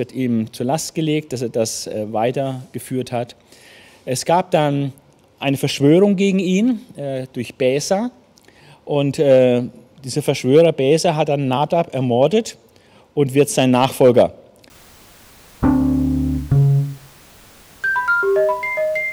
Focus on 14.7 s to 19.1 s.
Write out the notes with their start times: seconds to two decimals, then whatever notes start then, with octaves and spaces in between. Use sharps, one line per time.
15.63 D2 C4 D4
16.51 C#3
17.84 G6
17.96 B5
18.08 F6
18.23 G4
18.36 D#5
18.49 B5
18.63 C7
18.77 D#5
18.95 C7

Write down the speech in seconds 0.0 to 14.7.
wird ihm zur Last gelegt, dass er das äh, weitergeführt hat. Es gab dann eine Verschwörung gegen ihn äh, durch Bäsa und äh, dieser Verschwörer Bäsa hat dann Nadab ermordet und wird sein Nachfolger.